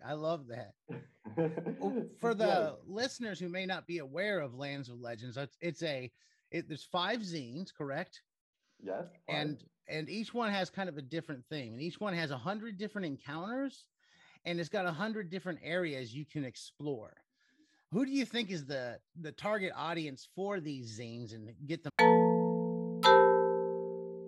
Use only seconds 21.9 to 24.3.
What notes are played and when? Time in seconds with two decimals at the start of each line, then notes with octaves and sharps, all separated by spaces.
21.99 F3 A#3 A4 B4 A5 A#5
23.03 G4 A#4 C5 A5 B5 E6